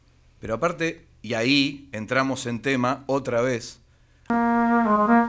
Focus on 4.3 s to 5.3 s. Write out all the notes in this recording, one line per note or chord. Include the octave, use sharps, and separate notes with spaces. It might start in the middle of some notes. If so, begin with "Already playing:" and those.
Already playing: A#3
G#3
G#3
A#3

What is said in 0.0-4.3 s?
pero aparte, y ahí entramos en tema otra vez.